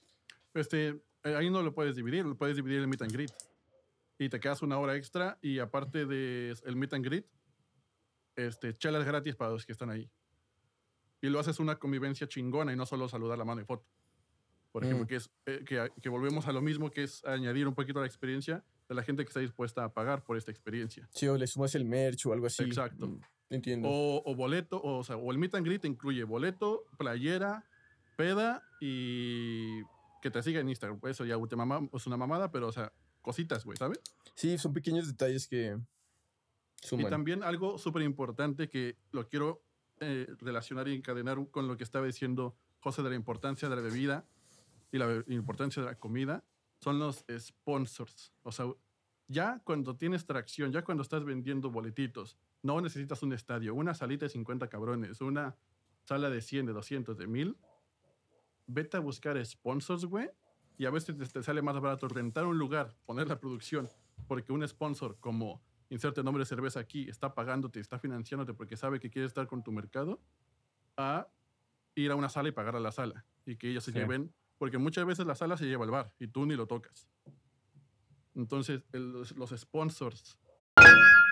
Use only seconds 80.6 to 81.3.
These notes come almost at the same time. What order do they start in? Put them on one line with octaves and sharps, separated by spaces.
F6 D#7 G#6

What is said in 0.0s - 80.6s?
Este, eh, ahí no lo puedes dividir, lo puedes dividir el meet and greet. Y te quedas una hora extra y aparte del el meet and greet, este, chelas gratis para los que están ahí. Y lo haces una convivencia chingona y no solo saludar la mano y foto. Por ejemplo, Mm. que, es, eh, que, que volvemos a lo mismo, que es añadir un poquito la experiencia de la gente que está dispuesta a pagar por esta experiencia. Si o le sumas el merch o algo así. Exacto. Mm, Entiendo. O, o boleto, o, o sea, o el meet and greet incluye boleto, playera, peda y que te siga en Instagram. Eso ya te mama- es una mamada, pero, o sea, cositas, güey, ¿sabes? Sí, son pequeños detalles que suman. Y también algo súper importante que lo quiero eh, relacionar y encadenar con lo que estaba diciendo José de la importancia de la bebida y la be- importancia de la comida, son los sponsors. O sea, ya cuando tienes tracción, ya cuando estás vendiendo boletitos, no necesitas un estadio, una salita de 50 cabrones, una sala de 100, de 200, de 1000. Vete a buscar sponsors, güey, y a veces te, te sale más barato rentar un lugar, poner la producción, porque un sponsor como inserte nombre de cerveza aquí está pagándote, está financiándote porque sabe que quiere estar con tu mercado, a ir a una sala y pagar a la sala y que ellos se Sí. lleven, porque muchas veces la sala se lleva al bar y tú ni lo tocas. Entonces, el- los sponsors,